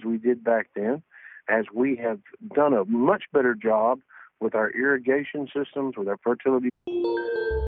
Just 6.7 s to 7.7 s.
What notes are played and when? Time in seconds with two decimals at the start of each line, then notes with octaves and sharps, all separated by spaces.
6.87 F4
7.04 A#4
7.17 G6
7.36 A4
7.51 C2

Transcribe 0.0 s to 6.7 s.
we did back then as we have done a much better job with our irrigation systems, with our fertility